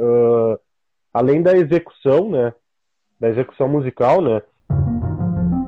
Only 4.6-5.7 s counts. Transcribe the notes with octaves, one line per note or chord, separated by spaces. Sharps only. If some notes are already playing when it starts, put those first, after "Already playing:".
E2 G2 C#3 E3
F1 A#2 A#3
F#2 A#2 D#3
G#2 D3 F3
E1 F3
C4